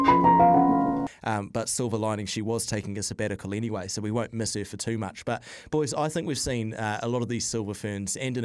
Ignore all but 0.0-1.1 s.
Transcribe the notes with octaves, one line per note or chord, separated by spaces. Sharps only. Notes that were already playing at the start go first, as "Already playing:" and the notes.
Already playing: C#4 C6
F3 B5
F3 A#5
F3 F5
C#4 F#5
A3
C#4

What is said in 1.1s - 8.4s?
um, but silver lining, she was taking a sabbatical anyway, so we won't miss her for too much. But, boys, I think we've seen uh, a lot of these silver ferns and in